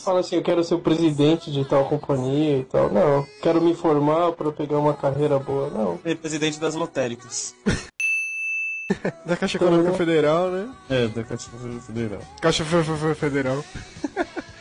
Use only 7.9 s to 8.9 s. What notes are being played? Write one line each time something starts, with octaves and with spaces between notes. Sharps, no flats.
E7